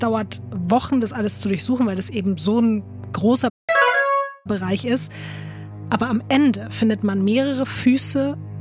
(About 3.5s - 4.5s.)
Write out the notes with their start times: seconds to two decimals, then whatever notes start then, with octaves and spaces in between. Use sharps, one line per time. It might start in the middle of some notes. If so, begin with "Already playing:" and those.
3.69 E5
3.75 C#5
3.81 B4
3.88 F5
3.94 C#5